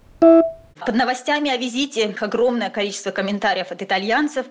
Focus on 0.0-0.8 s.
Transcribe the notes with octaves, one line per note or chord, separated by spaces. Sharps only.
E4 E5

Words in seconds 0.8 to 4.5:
Под новостями о визите огромное количество комментариев от итальянцев.